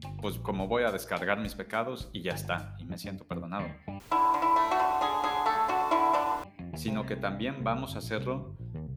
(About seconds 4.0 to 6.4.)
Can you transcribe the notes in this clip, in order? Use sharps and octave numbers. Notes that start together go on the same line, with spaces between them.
D3 E4
D3
E4
A3
F#4
D3
D3 G#4
D3 G#4
A3 A4
D3 F#4
D3 E4
D3 D4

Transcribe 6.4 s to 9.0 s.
sino que también vamos a hacerlo